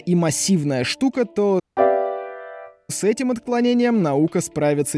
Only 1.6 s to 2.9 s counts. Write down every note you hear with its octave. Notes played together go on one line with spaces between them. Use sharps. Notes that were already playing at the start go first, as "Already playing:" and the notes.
G4 B4 D5 E5 F5